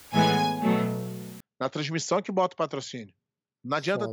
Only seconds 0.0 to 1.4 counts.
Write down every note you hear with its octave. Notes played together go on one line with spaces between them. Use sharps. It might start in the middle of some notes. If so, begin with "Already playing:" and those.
A2 E3 G#3 B3 G#5
B2 F#3 A3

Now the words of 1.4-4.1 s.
na transmissão é que bota o patrocínio. Não adianta Foda.